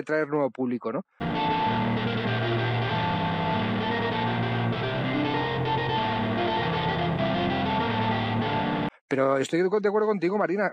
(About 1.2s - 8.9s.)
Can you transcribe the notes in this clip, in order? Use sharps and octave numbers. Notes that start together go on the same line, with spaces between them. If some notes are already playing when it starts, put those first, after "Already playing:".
Already playing: E2 D3 F3 A#3
A4
A4
A#2 G3 A#3
A4
A#4
A4
A#2 A3 G4
F4
G4
G4
G2 E3 A3 A4
A2 G3 A#3
A4
A#4
A#4
A#2 F3 A#3 A4
G4
G4
C3 E3 G3 A4
G4
E4
C4
D4
A4
F2 C3 A#4
A4
A#4
A4
A2 G3 A#3
F4
A4
F2 C3 E3 A#4
A4
G4
F4
F2 C3 G3 E4
F4
G4
A4
A2 G3 A#3 A#4
A4
A4
G4
E2 D3 G3 A#3 A4